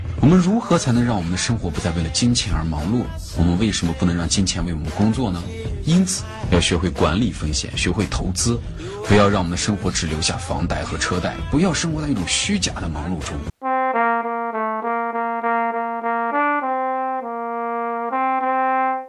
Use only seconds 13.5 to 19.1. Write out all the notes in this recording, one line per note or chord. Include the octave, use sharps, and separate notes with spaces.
C4
A#3
A#3
A3
A#3
A#3
A#3
A#3
A#3
D4
C4
A#3
C4
C4